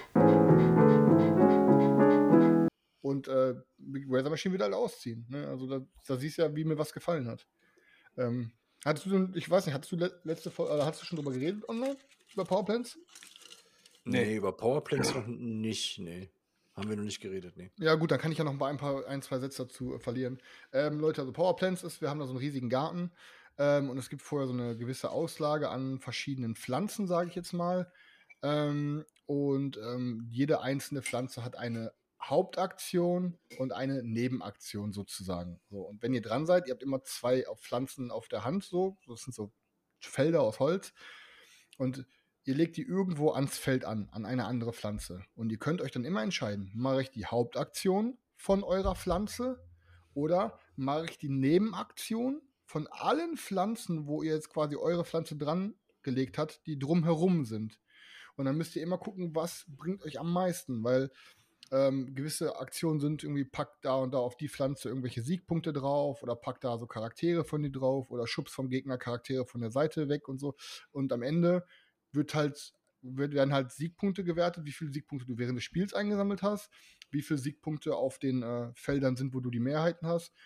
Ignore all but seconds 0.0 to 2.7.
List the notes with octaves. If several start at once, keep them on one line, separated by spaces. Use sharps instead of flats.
G#2 E3 A3 C#4 G#4
E2 B2 A3
D3 A3 D4 G#4 B4
G#2 E3 A3 E4
G#3 C#4 F#4
C#3 G#3 C#4 E4
G#3 D4 G#4 C#5
E3 G#3 B3 E4